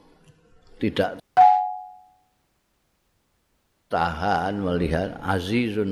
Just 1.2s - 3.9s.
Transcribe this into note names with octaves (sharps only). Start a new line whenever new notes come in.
F#5 G#5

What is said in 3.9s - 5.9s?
tahan melihat azizun